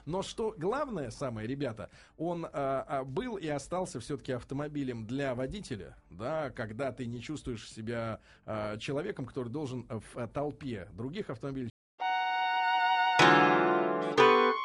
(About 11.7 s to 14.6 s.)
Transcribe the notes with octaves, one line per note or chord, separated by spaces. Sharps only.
F#5 A#5
D3 E3 F#3 G#3 F4
B3 G4 A4 B4 C6 C#6